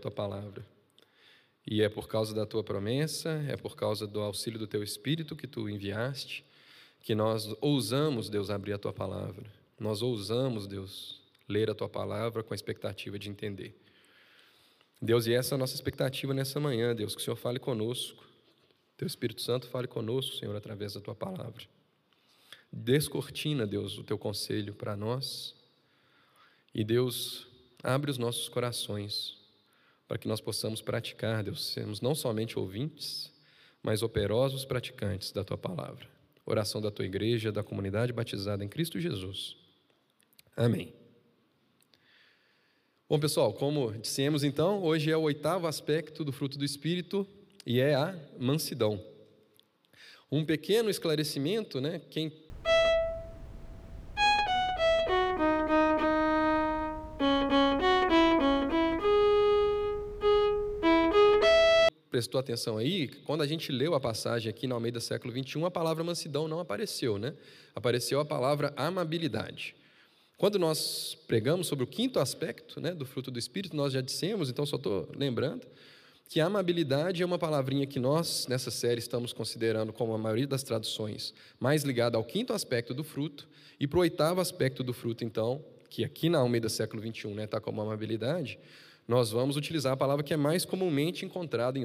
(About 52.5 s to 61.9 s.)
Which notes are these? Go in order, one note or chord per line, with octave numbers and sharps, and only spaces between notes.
E5
G#5
F#5
E5
F#4
D#4
D#4
D#4
C#4
C#4
F#4
E4
C#4
E4
G#4
G#4
E4
G#4
E5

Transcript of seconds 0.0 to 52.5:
tua palavra. E é por causa da tua promessa, é por causa do auxílio do teu Espírito que tu enviaste, que nós ousamos, Deus, abrir a tua palavra. Nós ousamos, Deus, ler a tua palavra com a expectativa de entender. Deus, e essa é a nossa expectativa nessa manhã, Deus, que o Senhor fale conosco. Teu Espírito Santo fale conosco, Senhor, através da tua palavra. Descortina, Deus, o teu conselho para nós. E Deus, abre os nossos corações para que nós possamos praticar, Deus, sermos não somente ouvintes, mas operosos praticantes da tua palavra. Oração da tua igreja, da comunidade batizada em Cristo Jesus. Amém. Bom, pessoal, como dissemos então, hoje é o oitavo aspecto do fruto do Espírito e é a mansidão. Um pequeno esclarecimento, né? Quem